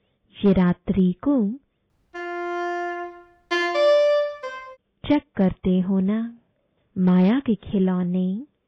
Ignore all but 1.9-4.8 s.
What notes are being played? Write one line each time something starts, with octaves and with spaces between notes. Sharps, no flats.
F4
F4
D5
C5